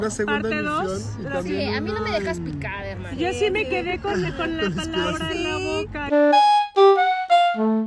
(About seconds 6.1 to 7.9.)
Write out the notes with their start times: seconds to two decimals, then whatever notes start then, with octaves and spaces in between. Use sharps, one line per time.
6.11 D4
6.32 G#5
6.77 G4
6.97 F#5
7.30 F5
7.57 A3